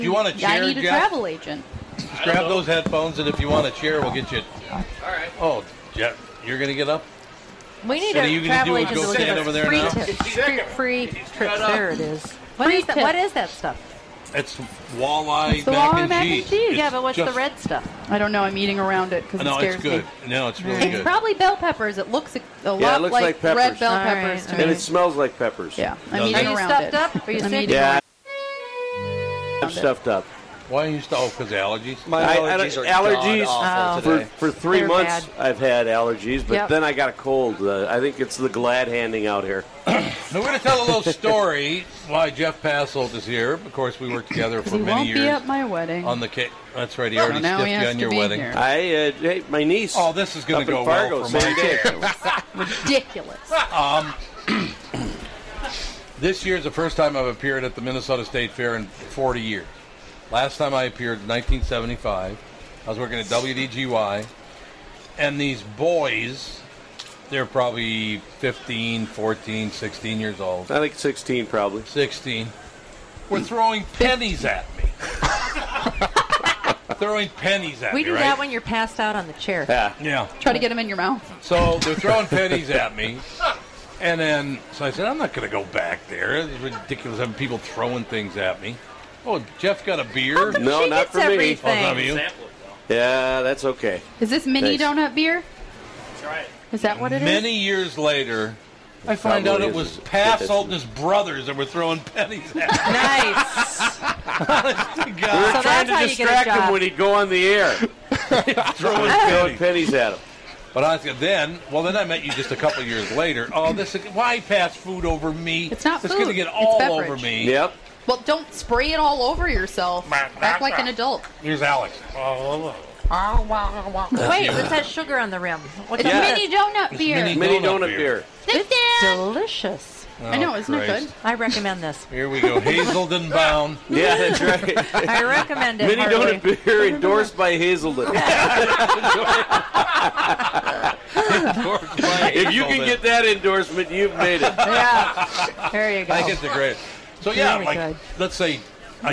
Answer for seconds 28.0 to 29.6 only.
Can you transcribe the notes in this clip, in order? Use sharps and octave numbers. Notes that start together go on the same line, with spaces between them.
C#5
B4
G2 D3